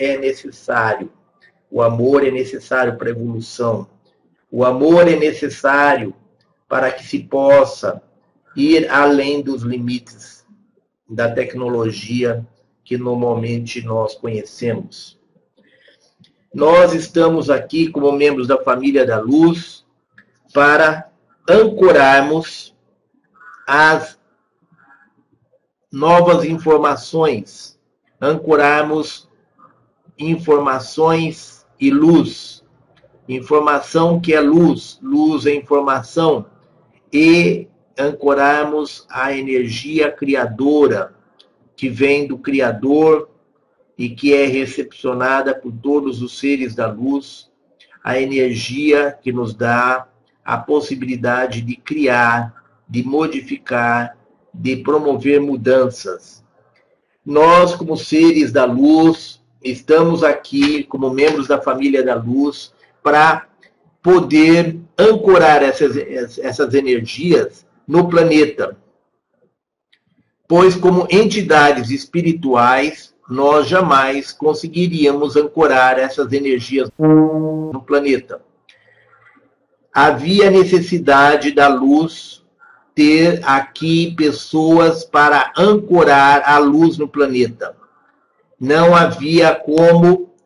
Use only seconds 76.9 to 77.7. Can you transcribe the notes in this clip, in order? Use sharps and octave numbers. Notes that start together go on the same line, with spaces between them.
D#3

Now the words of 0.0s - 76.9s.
é necessário. O amor é necessário para a evolução. O amor é necessário para que se possa ir além dos limites da tecnologia que normalmente nós conhecemos. Nós estamos aqui como membros da família da luz para ancorarmos as novas informações, ancorarmos informações e luz. Informação que é luz, luz é informação, e ancorarmos a energia criadora que vem do Criador e que é recepcionada por todos os seres da luz, a energia que nos dá a possibilidade de criar, de modificar, de promover mudanças. Nós, como seres da luz, estamos aqui como membros da família da luz para poder ancorar essas, essas energias no planeta. Pois, como entidades espirituais, nós jamais conseguiríamos ancorar essas energias